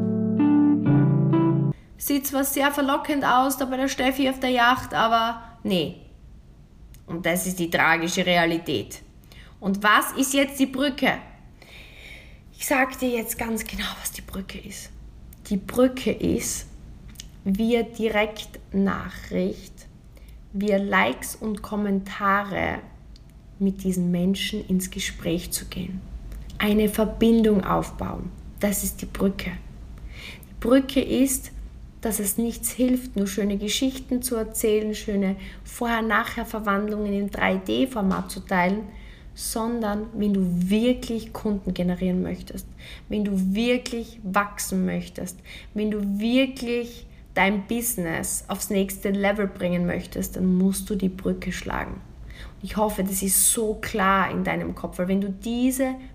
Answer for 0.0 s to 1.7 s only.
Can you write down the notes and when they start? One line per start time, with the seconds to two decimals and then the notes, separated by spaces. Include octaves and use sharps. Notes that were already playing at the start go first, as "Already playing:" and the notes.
Already playing: A2 F#3 A3
0.39 D4
0.86 C#3 E3 G3 D4
1.33 E4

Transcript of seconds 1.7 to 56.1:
sieht zwar sehr verlockend aus da bei der Steffi auf der Yacht, aber nee. Und das ist die tragische Realität. Und was ist jetzt die Brücke? Ich sage dir jetzt ganz genau, was die Brücke ist. Die Brücke ist, via Direktnachricht, via Likes und Kommentare mit diesen Menschen ins Gespräch zu gehen. Eine Verbindung aufbauen. Das ist die Brücke. Die Brücke ist, dass es nichts hilft, nur schöne Geschichten zu erzählen, schöne Vorher-Nachher-Verwandlungen im 3D-Format zu teilen, sondern wenn du wirklich Kunden generieren möchtest, wenn du wirklich wachsen möchtest, wenn du wirklich dein Business aufs nächste Level bringen möchtest, dann musst du die Brücke schlagen. Ich hoffe, das ist so klar in deinem Kopf, weil wenn du diese